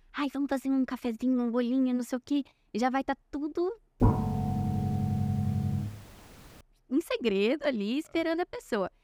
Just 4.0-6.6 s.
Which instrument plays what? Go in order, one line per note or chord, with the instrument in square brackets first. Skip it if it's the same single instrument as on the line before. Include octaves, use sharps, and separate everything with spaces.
[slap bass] F#1 G#2 A3 B3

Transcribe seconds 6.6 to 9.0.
em segredo ali, esperando a pessoa.